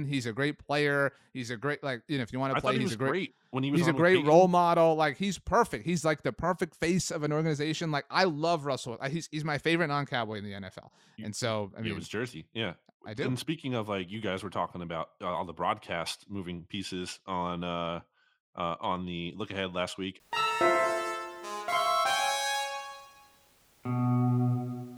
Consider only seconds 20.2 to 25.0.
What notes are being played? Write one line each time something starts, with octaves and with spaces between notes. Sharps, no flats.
A4 A#5 E6
F4 C5 E5
G#3
E5 F5 C6 C#6
C#5 G5 G#5
B2